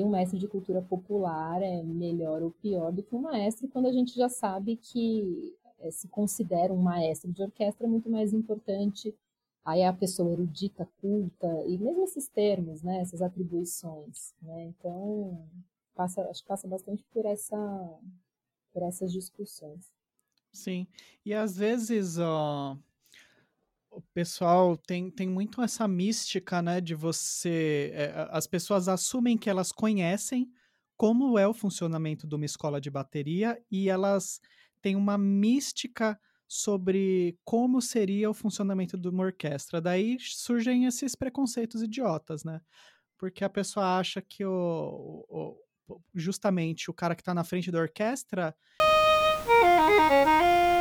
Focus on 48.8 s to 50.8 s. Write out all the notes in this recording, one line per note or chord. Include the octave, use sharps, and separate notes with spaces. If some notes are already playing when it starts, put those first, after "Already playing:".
Already playing: D#5
A#4
F4
D#4
G#4
D#4
C#4
D#4
F4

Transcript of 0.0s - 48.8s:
um mestre de cultura popular é melhor ou pior do que um maestro, quando a gente já sabe que é, se considera um maestro de orquestra muito mais importante, aí a pessoa erudita, culta, e mesmo esses termos, né, essas atribuições, né, então passa, acho que passa bastante por essa por essas discussões. Sim, e às vezes, ó, o pessoal tem, tem muito essa mística, né, de você. É, as pessoas assumem que elas conhecem como é o funcionamento de uma escola de bateria e elas têm uma mística sobre como seria o funcionamento de uma orquestra. Daí surgem esses preconceitos idiotas, né? Porque a pessoa acha que o, o justamente o cara que está na frente da orquestra